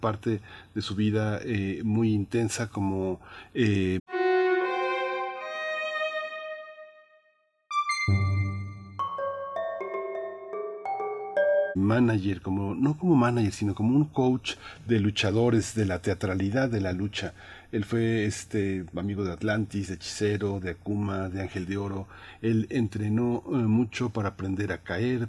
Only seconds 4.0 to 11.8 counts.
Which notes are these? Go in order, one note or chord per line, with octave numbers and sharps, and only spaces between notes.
F4 F#4
C5 G5
D#5
D6
C7
G2
C#6
C#5
E5
G4
G4
E5
G#4
G5
G#4
D5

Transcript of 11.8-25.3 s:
manager, como, no como manager, sino como un coach de luchadores, de la teatralidad de la lucha. Él fue este amigo de Atlantis, de Hechicero, de Akuma, de Ángel de Oro. Él entrenó mucho para aprender a caer,